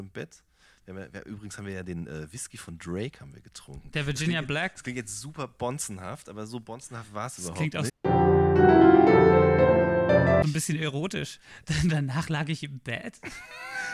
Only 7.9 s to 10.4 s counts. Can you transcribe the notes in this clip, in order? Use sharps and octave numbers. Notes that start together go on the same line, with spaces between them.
F2 D3 F3 G4
G2 D#3 F#4
E4
F4
G4
F2 D3 F3 A4
C5
A2 F3 C5
F2 C3 F3 D5
E5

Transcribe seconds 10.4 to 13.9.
so ein bisschen erotisch. Dann, danach lag ich im Bett,